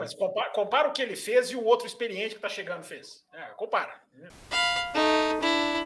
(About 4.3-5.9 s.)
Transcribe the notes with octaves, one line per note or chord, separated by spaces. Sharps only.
F5 B5
A3 D#4
D4 E4